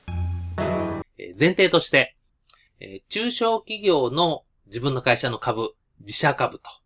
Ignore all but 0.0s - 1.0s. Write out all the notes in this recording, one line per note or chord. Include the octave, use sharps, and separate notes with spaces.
F2 G#5
G2 E3 F#3 G3 G#4 D#5 E5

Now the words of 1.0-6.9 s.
えー、前提として、えー、中小企業の自分の会社の株、自社株と